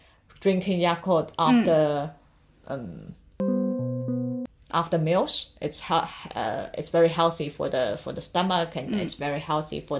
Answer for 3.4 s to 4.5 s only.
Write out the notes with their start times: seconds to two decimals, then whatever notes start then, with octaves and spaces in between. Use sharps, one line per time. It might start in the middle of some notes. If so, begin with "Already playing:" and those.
Already playing: G3 C5
3.48 B3
3.79 B2
4.08 B3